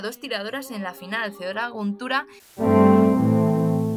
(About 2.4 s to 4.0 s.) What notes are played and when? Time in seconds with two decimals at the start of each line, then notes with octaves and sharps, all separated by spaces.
2.59 G2 G3 A3 C4
3.14 A2 E3 A3 C4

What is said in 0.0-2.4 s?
dos tiradoras en la final, Cedora Guntura